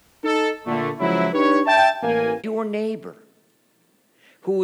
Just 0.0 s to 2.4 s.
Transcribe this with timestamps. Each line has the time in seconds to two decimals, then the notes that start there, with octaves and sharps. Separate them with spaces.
0.24 D#4 A4
0.66 A#2 D3 A3
1.00 C#2 F3 F#3 E4
1.33 D4 D#4 G4 B4 C#5
1.67 E5 G5 A5
2.02 A1 A#3 G#5